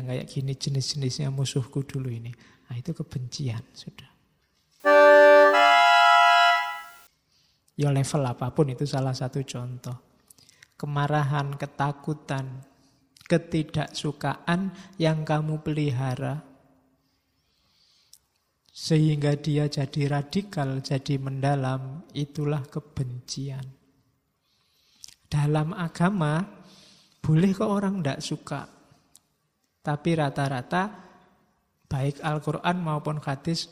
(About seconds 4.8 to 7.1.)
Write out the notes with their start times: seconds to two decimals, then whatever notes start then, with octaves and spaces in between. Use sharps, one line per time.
4.85 D4 G4 D5
5.53 F5 G#5 B5 E6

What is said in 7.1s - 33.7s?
Ya level apa pun itu salah satu contoh. Kemarahan, ketakutan, ketidaksukaan yang kamu pelihara sehingga dia jadi radikal, jadi mendalam, itulah kebencian. Dalam agama, boleh kok orang tidak suka. Tapi rata-rata, baik Al-Quran maupun hadis